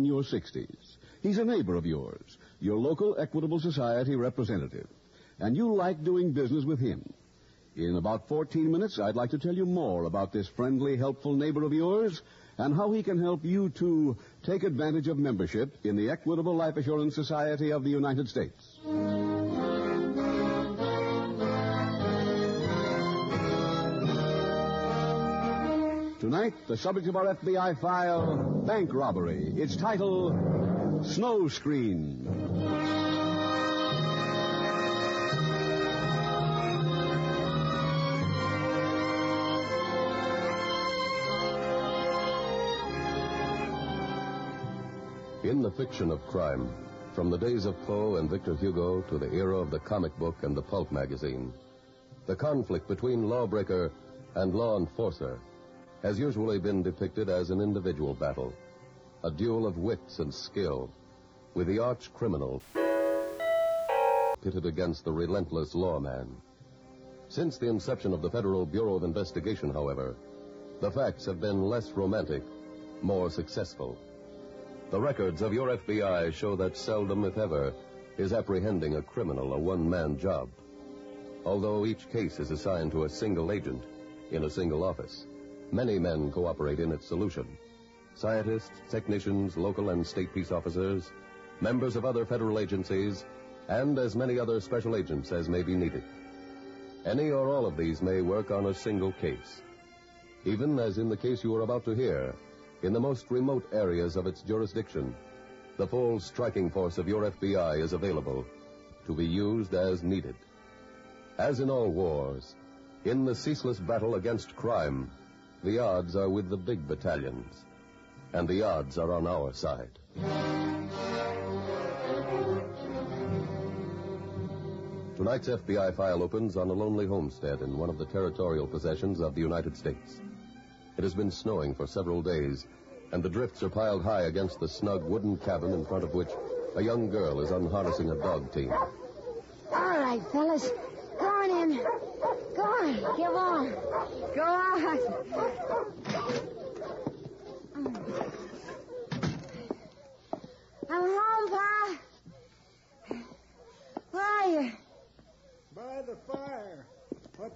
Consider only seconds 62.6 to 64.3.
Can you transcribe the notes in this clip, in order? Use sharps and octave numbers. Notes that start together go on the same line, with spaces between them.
E4 F#4 G#4 B4 C#5
E5
A#4 C5 C#5 G5 G#5 A#5